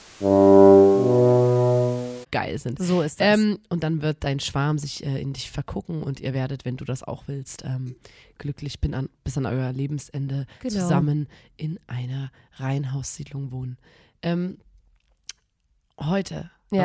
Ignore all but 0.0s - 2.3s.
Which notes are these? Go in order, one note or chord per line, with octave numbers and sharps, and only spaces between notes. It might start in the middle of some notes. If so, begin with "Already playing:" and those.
G2
B2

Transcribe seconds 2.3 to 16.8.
geil sind. So ist das. Ähm, und dann wird dein Schwarm sich äh, in dich vergucken und ihr werdet, wenn du das auch willst, ähm, glücklich bin an, bis an euer Lebensende Genau. zusammen in einer Reihenhaussiedlung wohnen. Ähm, heute, Ja.